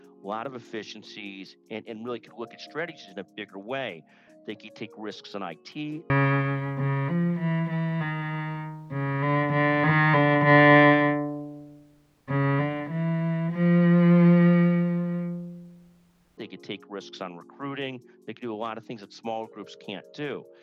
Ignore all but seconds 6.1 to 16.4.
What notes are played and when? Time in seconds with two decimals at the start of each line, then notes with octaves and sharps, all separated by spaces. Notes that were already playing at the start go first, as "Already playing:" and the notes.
Already playing: C#3
6.78 C#3
7.09 F3
7.39 E3
7.70 E3
8.00 D#3
8.91 C#3
9.22 D3
9.53 D3
9.83 D#3
10.14 D3
10.45 D3
12.29 C#3
12.59 D3
12.90 E3
13.52 F3